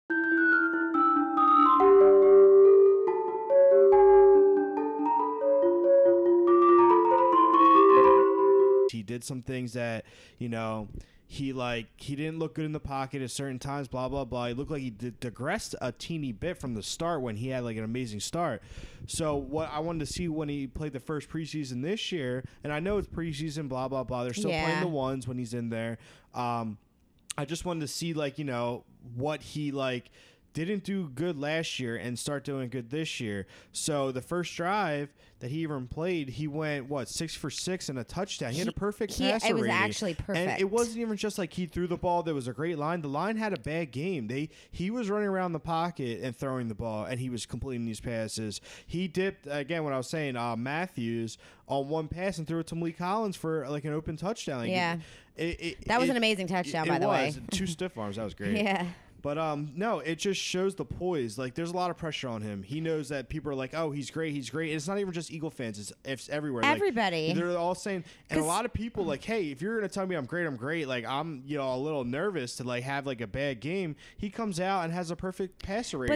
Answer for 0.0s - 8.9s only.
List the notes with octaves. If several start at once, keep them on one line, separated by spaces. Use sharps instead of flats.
E4 G6
G6
E4
F#6
E4 F6
E4
D4 E6
D4
D4 D#6
D#6
E6
D4
C6
G4 F#5
D5
G4
G4
A4
A4
F#4 A5
F#4
C#5
G4
G4 G#5
G4
D4
D4
A4 A5
D4
A#5
A4 B5
C#5
F4
C#5
F4
F4
F4 D6
D6
F4
A#5
A4 B5
A#5
C5
B5
E4 C6
E4 C#6
C#6
G4 D6
C6
C5
B5
C5
G4
F#4